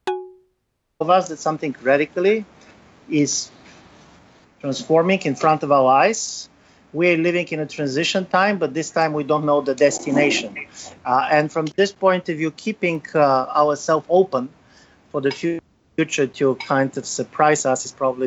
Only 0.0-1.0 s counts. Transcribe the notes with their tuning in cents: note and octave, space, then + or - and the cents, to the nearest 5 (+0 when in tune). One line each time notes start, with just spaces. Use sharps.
F#4 +0 G#5 +0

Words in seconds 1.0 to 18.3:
of us, that something radically is transforming in front of our eyes. We're living in a transition time, but this time we don't know the destination. Uh, and from this point of view, keeping uh, ourselves open for the future to kind of surprise us is probably